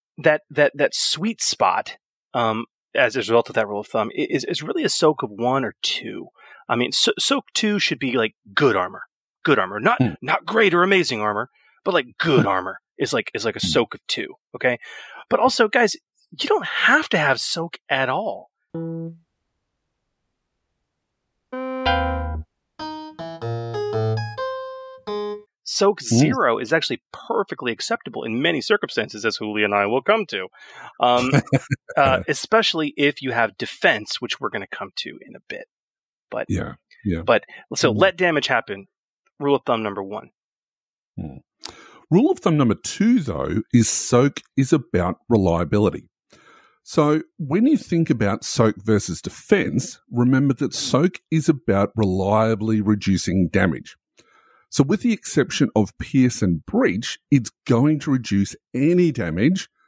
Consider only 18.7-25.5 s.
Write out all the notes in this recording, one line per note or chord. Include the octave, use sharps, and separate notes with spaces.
E3
C4
D#2 B4 F5 G5
D#4
E3
A#2
G#4
A2
G#5
C5
G#3